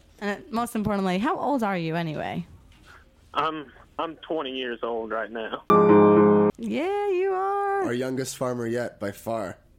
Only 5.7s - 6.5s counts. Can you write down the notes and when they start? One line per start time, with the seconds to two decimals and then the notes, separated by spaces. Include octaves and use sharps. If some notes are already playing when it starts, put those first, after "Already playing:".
Already playing: G#2 F3 G#3 D6
5.89 G#2
6.16 G#2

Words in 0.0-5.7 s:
And uh, most importantly, how old are you anyway? I'm I'm 20 years old right now.